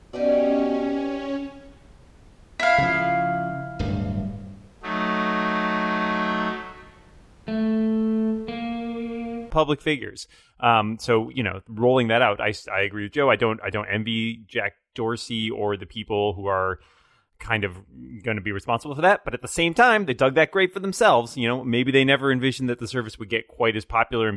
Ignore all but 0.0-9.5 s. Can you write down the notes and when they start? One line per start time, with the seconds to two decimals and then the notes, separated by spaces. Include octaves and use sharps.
0.13 B2 C#4 D#4 G4 D5
2.60 E4 F5
2.78 C#3 F3
3.79 D1 G2
4.83 F#3 A3 D#4
7.48 A3
8.48 A#3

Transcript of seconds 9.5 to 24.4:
public figures. Um, so you know, rolling that out, I, I agree with Joe. I don't I don't envy Jack Dorsey or the people who are kind of going to be responsible for that. But at the same time, they dug that grave for themselves. You know, maybe they never envisioned that the service would get quite as popular and